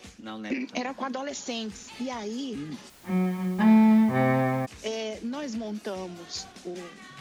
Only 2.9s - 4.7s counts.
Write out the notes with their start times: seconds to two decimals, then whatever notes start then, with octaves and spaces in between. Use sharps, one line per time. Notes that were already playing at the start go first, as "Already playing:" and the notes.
3.05 F#3
3.59 A3
4.12 C3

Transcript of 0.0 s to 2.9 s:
Não lembro. Era com adolescentes. E aí, Hum.